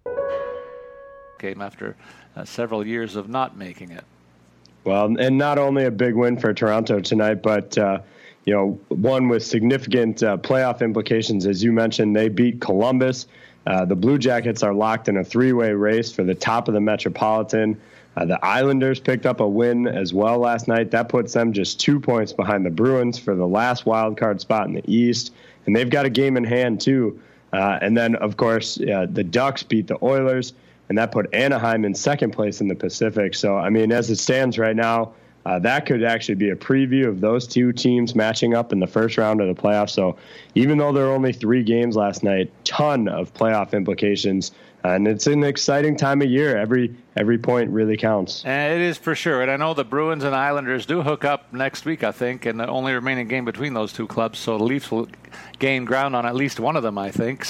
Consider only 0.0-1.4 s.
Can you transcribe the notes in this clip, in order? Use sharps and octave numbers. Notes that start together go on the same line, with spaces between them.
B4
C#5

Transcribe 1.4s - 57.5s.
game after uh, several years of not making it. Well, and not only a big win for Toronto tonight, but uh, you know one with significant uh, playoff implications. As you mentioned, they beat Columbus. Uh, the Blue Jackets are locked in a three-way race for the top of the Metropolitan. Uh, the Islanders picked up a win as well last night. That puts them just two points behind the Bruins for the last wild card spot in the East, and they've got a game in hand too. Uh, and then, of course, the Ducks beat the Oilers and that put Anaheim in second place in the Pacific. So, I mean, as it stands right now, uh, that could actually be a preview of those two teams matching up in the first round of the playoffs. So, even though there were only three games last night, ton of playoff implications and it's an exciting time of year. Every every point really counts. And it is for sure. And I know the Bruins and Islanders do hook up next week, I think, and the only remaining game between those two clubs. So the Leafs will gain ground on at least one of them, I think.